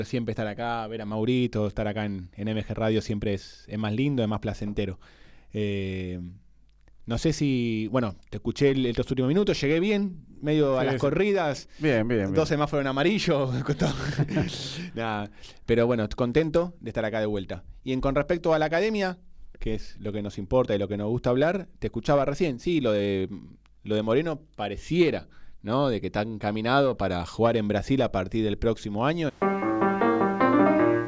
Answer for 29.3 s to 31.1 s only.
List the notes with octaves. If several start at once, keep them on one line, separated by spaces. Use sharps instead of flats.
G3
A2
G3
A2 A#3
G3
A#2 C4
D4
G3
D#4
A#2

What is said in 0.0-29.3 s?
siempre estar acá, ver a Maurito, estar acá en, MG Radio siempre es, más lindo, es más placentero. Eh, no sé si, bueno, te escuché el, los últimos minutos, llegué bien, medio a las corridas. Bien, bien. Dos semáforos en amarillo. Nada, pero bueno, contento de estar acá de vuelta. Y en, con respecto a la academia, que es lo que nos importa y lo que nos gusta hablar, te escuchaba recién, sí, lo de, lo de Moreno pareciera ¿no? De que está encaminado para jugar en Brasil a partir del próximo año